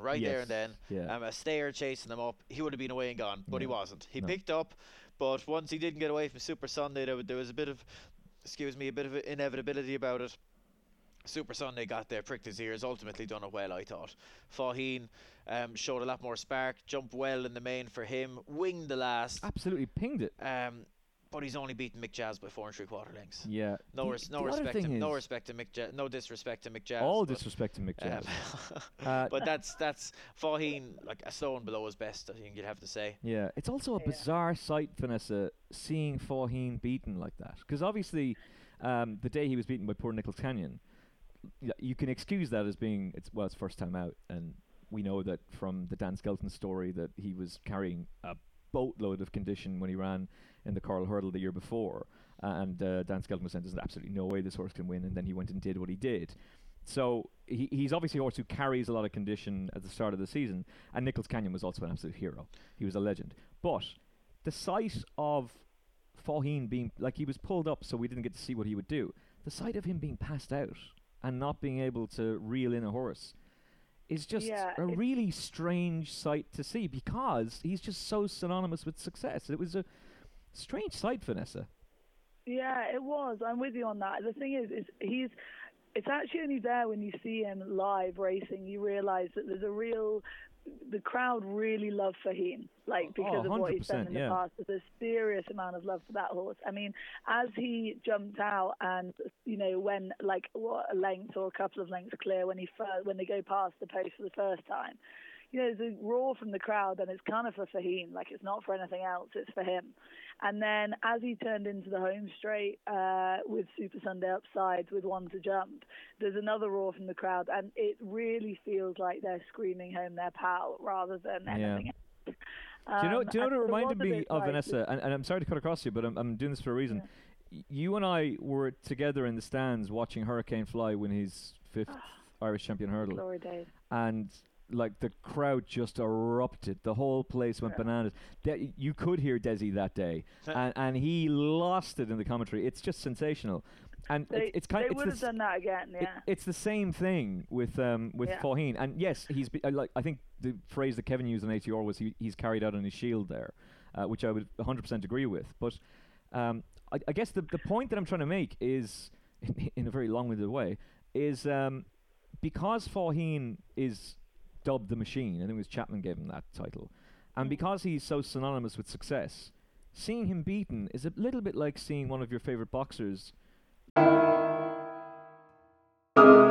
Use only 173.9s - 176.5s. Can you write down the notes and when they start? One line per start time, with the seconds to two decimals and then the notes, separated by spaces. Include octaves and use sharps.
173.96 D#3 E4
176.16 C3 G#3 E5 D6 D#6 F6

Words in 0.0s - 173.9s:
right there and then. yeah. Um, a stayer chasing them up, he would have been away and gone, but he wasn't. He no. picked up, but once he didn't get away from Super Sunday, there, there was a bit of, excuse me, a bit of inevitability about it. Super Sunday got there, pricked his ears, ultimately done it well, I thought. Faugheen um, showed a lot more spark, jumped well in the main for him, winged the last, Absolutely pinged it. um, but he's only beaten Mick Jazz by four and three quarter lengths. Yeah. No, The- res- no respect, to, no respect to Mick Jazz, no disrespect to Mick Jazz. All but, disrespect to Mick Jazz. um, Uh, but that's that's Faugheen like a stone below his best. I think you'd have to say. Yeah, it's also a Yeah. bizarre sight, Vanessa, seeing Faugheen beaten like that. Because obviously, um, the day he was beaten by poor Nichols Canyon, y- you can excuse that as being it's well, it's first time out, and we know that from the Dan Skelton story that he was carrying a boatload of condition when he ran in the Coral Hurdle the year before, and uh, Dan Skelton was saying there's absolutely no way this horse can win, and then he went and did what he did. So he, he's obviously a horse who carries a lot of condition at the start of the season, and Nichols Canyon was also an absolute hero. He was a legend. But the sight of Faugheen being like he was pulled up, so we didn't get to see what he would do. The sight of him being passed out and not being able to reel in a horse is just Yeah, a really strange sight to see because he's just so synonymous with success. It was a strange sight, Vanessa. Yeah, it was. I'm with you on that. The thing is, is he's. It's actually only there when you see him live racing, you realise that there's a real. The crowd really love Faugheen, like Oh, because of what he's done in the yeah. past. There's a serious amount of love for that horse. I mean, as he jumped out and you know when like what a length or a couple of lengths clear when he fir- when they go past the post for the first time, you know, there's a roar from the crowd, and it's kind of for Faugheen. Like it's not for anything else; it's for him. And then as he turned into the home straight uh, with Super Sunday upside with one to jump, there's another roar from the crowd, and it really feels like they're screaming home their pal rather than Yeah. anything else. do you know? Um, Do you know what it reminded me of, like- Vanessa? And, and I'm sorry to cut across you, but I'm, I'm doing this for a reason. Y- You and I were together in the stands watching Hurricane Fly win his fifth Irish champion hurdle, Glory days. and like the crowd just erupted. The whole place went bananas. De- you could hear Desi that day, and, and he lost it in the commentary. It's just sensational, and They, it, it's kind. they it's would the have done that again, it- yeah. it's the same thing with um, with Yeah. Faugheen, and yes, he's be, uh, like I think the phrase that Kevin used on ATR was he, he's carried out on his shield there, uh, which I would 100% agree with. But um, I, I guess the the point that I'm trying to make is, in, in a very long-winded way, is um, because Faugheen is dubbed the machine. I think it was Chapman gave him that title, and because he's so synonymous with success, seeing him beaten is a little bit like seeing one of your favorite boxers